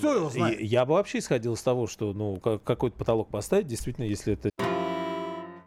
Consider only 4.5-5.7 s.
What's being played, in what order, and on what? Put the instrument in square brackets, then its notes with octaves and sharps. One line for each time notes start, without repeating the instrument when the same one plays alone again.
[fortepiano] F#2 F3 [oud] C#4 F4 [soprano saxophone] E4 [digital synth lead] G4